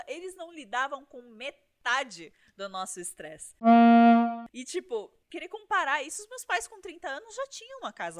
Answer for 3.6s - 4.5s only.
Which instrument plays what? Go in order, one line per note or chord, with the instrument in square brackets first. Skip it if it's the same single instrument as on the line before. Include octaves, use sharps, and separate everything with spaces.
[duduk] A#3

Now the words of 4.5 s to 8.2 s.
E, tipo, querer comparar isso, os meus pais com 30 anos já tinham uma casa